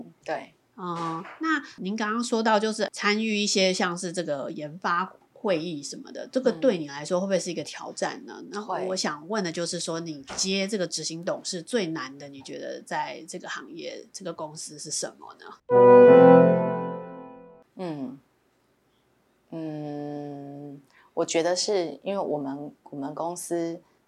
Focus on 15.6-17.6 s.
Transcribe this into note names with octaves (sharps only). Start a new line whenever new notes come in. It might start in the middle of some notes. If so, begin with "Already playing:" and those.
B2 G3 B3 B4
C3 F3 A3 C4